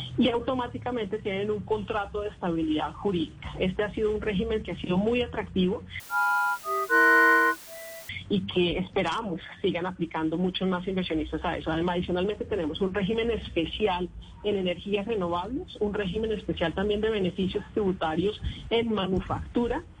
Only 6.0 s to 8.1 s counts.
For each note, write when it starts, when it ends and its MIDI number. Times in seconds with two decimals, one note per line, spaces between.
6.11 6.53 80
6.11 6.53 83
6.11 6.53 89
6.65 6.84 67
6.65 6.84 76
6.65 6.84 87
6.89 7.50 64
6.89 7.50 70
6.89 7.50 84
6.89 7.50 90
7.68 7.99 76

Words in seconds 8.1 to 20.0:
y que esperamos sigan aplicando muchos más inversionistas a eso. Además, adicionalmente tenemos un régimen especial en energías renovables, un régimen en especial también de beneficios tributarios en manufactura